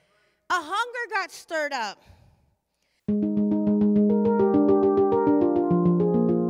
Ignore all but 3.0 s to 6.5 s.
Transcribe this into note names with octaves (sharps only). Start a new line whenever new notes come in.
G#3
D#4
G#3
D#4
G#3
G#3
G#3
A#4
A#4
G4
D4
G4
G4
G4
A#4
D4
F4
F4
F3
F3
G#4
A#3
F4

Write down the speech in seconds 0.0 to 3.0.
A hunger got stirred up.